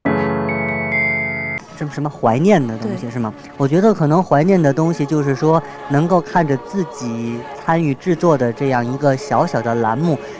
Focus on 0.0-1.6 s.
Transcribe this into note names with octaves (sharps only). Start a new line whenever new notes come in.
F#2 C#3 E3 A3 B6
C#7
C#7
C7